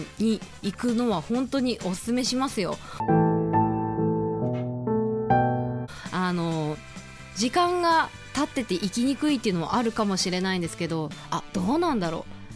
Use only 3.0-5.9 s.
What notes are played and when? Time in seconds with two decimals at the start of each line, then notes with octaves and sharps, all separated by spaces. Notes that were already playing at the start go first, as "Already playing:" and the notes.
Already playing: A2 A5
3.08 E3 A3 G5
3.53 A2 A5
3.98 E3 A3
4.42 B2
4.87 A3
5.30 B2 G5